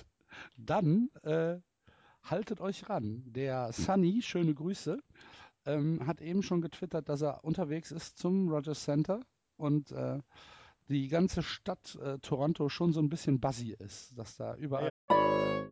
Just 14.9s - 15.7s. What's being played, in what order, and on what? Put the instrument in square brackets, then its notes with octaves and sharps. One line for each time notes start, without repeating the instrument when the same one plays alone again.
[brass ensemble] G#1 C#5 [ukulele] D5 B5